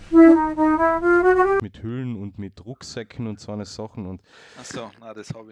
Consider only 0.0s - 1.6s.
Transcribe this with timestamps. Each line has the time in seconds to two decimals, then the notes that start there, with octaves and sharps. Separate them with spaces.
0.11 E4
0.26 D4
0.33 D#4
0.56 D#4
0.77 E4
1.01 F4
1.23 F#4
1.35 F#4
1.45 G4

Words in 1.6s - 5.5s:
mit Hüllen und mit Rucksäcken und so eine Sachen und Achso, na, das habe